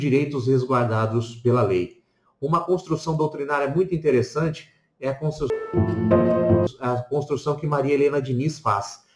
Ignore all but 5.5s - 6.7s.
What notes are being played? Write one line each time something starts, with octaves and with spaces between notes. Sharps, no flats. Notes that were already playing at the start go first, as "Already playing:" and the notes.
Already playing: A4
A2 F3
A#2 F3 C5 D#5
A2 F3